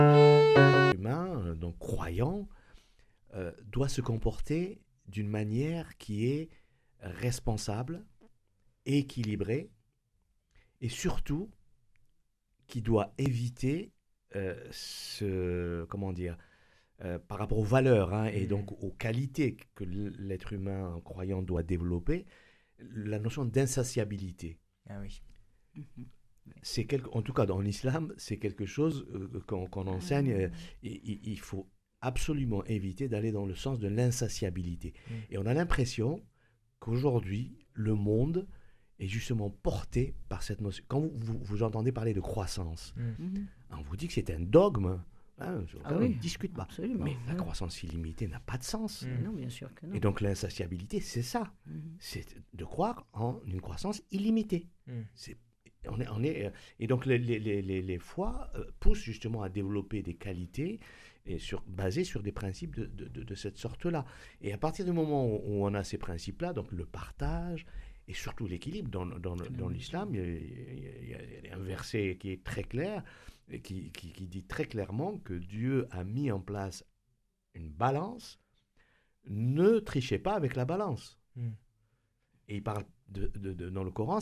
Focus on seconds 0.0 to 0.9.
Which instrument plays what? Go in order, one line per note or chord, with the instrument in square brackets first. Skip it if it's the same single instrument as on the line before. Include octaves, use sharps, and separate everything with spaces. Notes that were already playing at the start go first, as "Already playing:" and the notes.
Already playing: [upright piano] D3
[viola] A4
[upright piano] C#3 [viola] F#4
[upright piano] C#3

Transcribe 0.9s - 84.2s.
humain, euh, donc croyant, euh, doit se comporter d'une manière qui est responsable, équilibrée, et surtout qui doit éviter euh, ce, comment dire, euh, par rapport aux valeurs hein, et Mhm. donc aux qualités que l'être humain croyant doit développer, la notion d'insatiabilité Ah oui. c'est quelque, en tout cas dans l'islam, c'est quelque chose euh, qu'on qu'on enseigne. et- et- il faut absolument éviter d'aller dans le sens de l'insatiabilité. Mm. Et on a l'impression qu'aujourd'hui, le monde est justement porté par cette notion. Quand vous, vous, vous entendez parler de croissance, Mhm. on vous dit que c'est un dogme. hein, sur Ah lequel on oui, ne discute pas. Absolument. Mais la croissance illimitée n'a pas de sens. Mm. Non, bien sûr que non. Et donc l'insatiabilité, c'est ça. Mhm. C'est de croire en une croissance illimitée. C'est On est, on est, euh, et donc les, les, les, les- euh, poussent justement à développer des qualités et sur, basées sur des principes de, de, de- de cette sorte-là. Et à partir du moment où, où on a ces principes-là, donc le partage et surtout l'équilibre, dans, dans, le- dans l'islam, il y, a, il y un verset qui est très clair, et qui, qui, qui dit très clairement que Dieu a mis en place une balance. Ne trichez pas avec la balance. Mm. Et il parle de, de- de- dans le Coran,